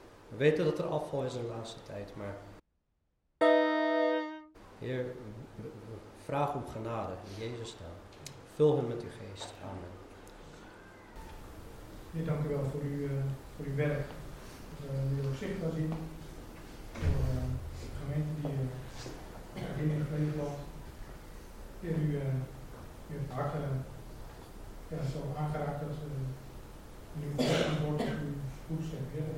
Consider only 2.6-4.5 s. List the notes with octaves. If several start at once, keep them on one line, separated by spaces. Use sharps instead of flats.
D#4 B4 D#5 E5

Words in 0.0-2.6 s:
We weten dat er afval is in de laatste tijd, maar